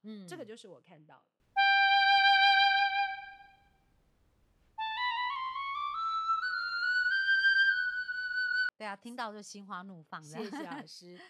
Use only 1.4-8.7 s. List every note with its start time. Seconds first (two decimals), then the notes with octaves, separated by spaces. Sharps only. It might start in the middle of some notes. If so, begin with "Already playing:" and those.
1.56 G5
4.78 A5
4.97 B5
5.11 A#5
5.17 B5
5.30 C#6
5.36 C6
5.55 C#6
5.75 D6
5.94 E6
6.42 F#6
6.53 F6
6.82 F#6
7.11 G6
7.70 F#6